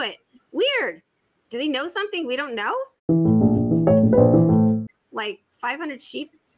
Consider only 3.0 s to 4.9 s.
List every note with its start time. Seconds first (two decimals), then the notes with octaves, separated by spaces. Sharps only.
3.09 E3
3.25 A2
3.41 A#1
3.56 A#1
3.71 E3
3.87 A2 C#5
4.02 A#1
4.13 B4
4.17 A#1 C5
4.33 E3
4.49 A2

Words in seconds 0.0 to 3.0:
it. Weird. Do they know something we don't know?